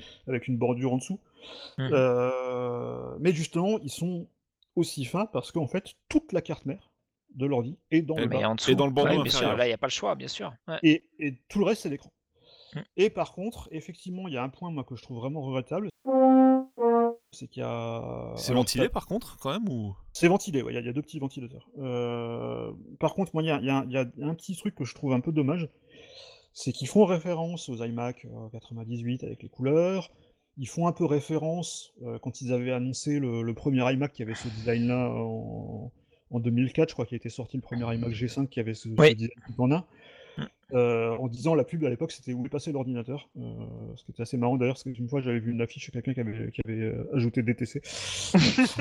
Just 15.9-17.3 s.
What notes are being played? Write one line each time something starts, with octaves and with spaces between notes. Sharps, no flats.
C4
A#3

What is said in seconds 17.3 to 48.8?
c'est qu'il y a. C'est ventilé par contre, quand même ou? C'est ventilé, ouais, il y, a- il y a deux petits ventilateurs. Euh, Par contre, moi, il y a, y y un petit truc que je trouve un peu dommage, c'est qu'ils font référence aux iMac euh, 98 avec les couleurs. Ils font un peu référence euh, quand ils avaient annoncé le, le premier iMac qui avait ce design-là en, en 2004, je crois qu'il était sorti le premier iMac G5 qui avait ce, ce Oui. design qu'on a. Euh, en disant la pub à l'époque c'était où est passé l'ordinateur, euh, ce qui était assez marrant d'ailleurs parce qu'une fois j'avais vu une affiche de quelqu'un qui avait, qui avait euh, ajouté DTC.